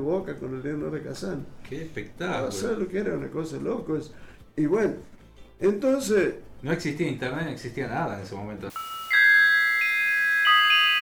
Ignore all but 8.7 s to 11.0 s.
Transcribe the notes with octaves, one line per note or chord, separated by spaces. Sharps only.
E6
G6 G#6 B6 C7
D#7
D#6 B6 D#7 F#7
D#7 F7 F#7